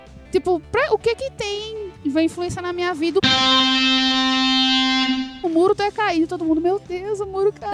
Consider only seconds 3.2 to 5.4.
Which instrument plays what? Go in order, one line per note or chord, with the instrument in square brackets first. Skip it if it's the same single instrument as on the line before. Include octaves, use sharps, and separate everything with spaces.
[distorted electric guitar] C4 G5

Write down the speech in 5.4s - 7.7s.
O muro ter caído. Todo mundo, meu Deus, o muro caiu.